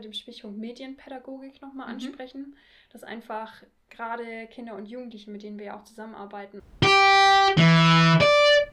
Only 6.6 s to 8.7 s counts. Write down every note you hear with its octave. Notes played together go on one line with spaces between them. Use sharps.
G4
E3
D5